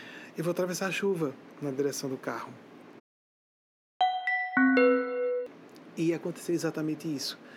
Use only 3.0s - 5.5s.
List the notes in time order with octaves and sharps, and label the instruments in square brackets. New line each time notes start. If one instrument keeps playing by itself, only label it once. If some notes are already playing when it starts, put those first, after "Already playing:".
[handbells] F#5
B6
C4
B4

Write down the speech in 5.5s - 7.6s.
E aconteceu exatamente isso.